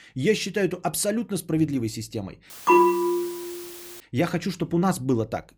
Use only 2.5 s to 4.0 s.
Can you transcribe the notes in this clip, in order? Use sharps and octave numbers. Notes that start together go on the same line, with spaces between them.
F4 B5 D6